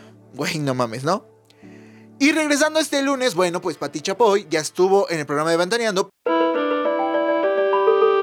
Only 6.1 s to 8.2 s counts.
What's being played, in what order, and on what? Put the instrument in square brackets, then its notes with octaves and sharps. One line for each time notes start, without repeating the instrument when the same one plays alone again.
[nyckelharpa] E4 [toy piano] B4
[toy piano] B4
[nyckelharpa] D4 [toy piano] B4
[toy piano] B4
[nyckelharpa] E4 [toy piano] D5
[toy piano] G5
D5
D5
[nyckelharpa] G4 [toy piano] D5
[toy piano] D5
B5
A4
A4